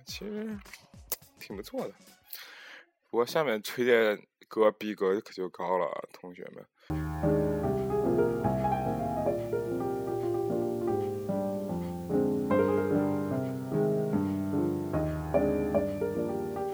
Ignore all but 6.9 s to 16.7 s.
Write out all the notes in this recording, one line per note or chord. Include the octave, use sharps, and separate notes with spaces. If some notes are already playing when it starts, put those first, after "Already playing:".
Already playing: D#2
D#3 G#3 D4
C2 G4
G#4
C3 F3 A#3
A#4
C2 G#5
G#5
G5
C3 D#3 A#3
F5
D#5
A#2 D5
A#4
F3 C4
G4
A#2 G4
F4
G4
F3 A#3 D4 F4
G4
F4
G#2 G4
G3 D4
F2
D3 G#3 C4
G2 C5
A#4
G#4
A#4
D3 G3
C3
D#3 G#3
G2
D3
F3
D#2 D#5
D3 G#3 C4 D5
G2 D5
A#4
F3 A#3 D4
G4
G4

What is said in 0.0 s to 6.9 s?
其实挺不错的。不过下面推荐歌逼格可就高了，同学们。